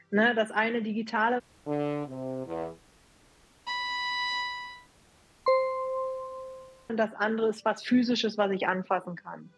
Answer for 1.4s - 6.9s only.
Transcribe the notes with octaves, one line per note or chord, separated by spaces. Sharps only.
D3
C3
E2
B5
C5 C6